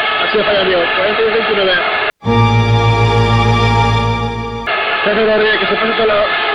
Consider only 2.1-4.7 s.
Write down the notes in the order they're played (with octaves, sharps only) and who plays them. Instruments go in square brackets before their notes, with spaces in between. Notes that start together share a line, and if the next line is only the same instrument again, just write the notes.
[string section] A1 A#2 G#4 A#4 D6